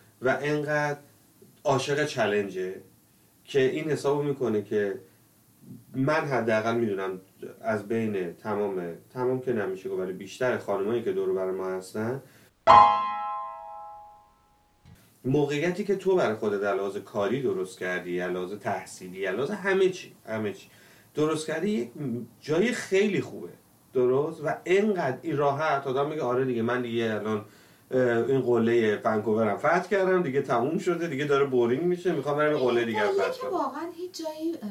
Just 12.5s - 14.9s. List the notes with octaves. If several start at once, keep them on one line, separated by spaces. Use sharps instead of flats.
E5 G#5 A#5 C6 C#6